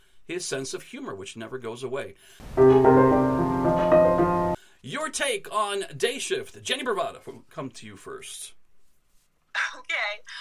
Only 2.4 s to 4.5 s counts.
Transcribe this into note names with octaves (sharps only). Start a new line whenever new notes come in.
C3 G4
G#4
C3 A#4
C5
C3 D5
F3
F3 D#5
D#5
F3 D#5
C5
F3 F4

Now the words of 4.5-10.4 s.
Your take on Day Shift, Jennie Bravata, come to you first. Okay.